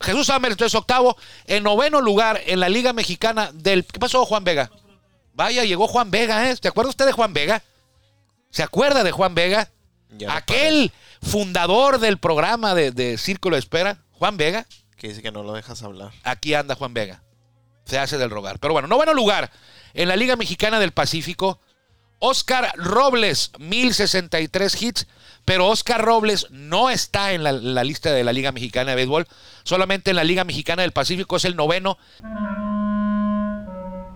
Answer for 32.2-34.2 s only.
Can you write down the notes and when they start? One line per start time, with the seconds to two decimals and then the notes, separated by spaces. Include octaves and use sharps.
32.23 A3
32.34 G#3
32.45 G3
32.55 G#3
33.65 F#3
33.83 F#3